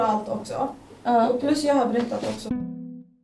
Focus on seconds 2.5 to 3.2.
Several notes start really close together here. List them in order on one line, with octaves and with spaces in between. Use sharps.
B3 G#3 F3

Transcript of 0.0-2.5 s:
allt också. Ja. Och plus jag har berättat också